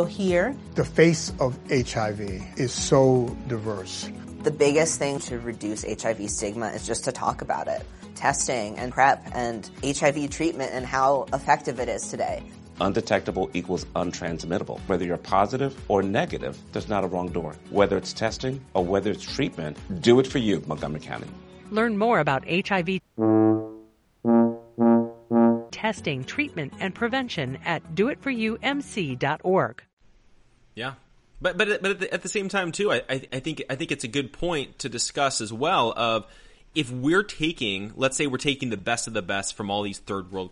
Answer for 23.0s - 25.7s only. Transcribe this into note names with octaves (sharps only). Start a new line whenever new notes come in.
A2
A#2
A#2
A#2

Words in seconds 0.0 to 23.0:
here. The face of HIV is so diverse. The biggest thing to reduce HIV stigma is just to talk about it. Testing and PrEP and HIV treatment and how effective it is today. Undetectable equals untransmittable. Whether you're positive or negative, there's not a wrong door. Whether it's testing or whether it's treatment, do it for you, Montgomery County. Learn more about HIV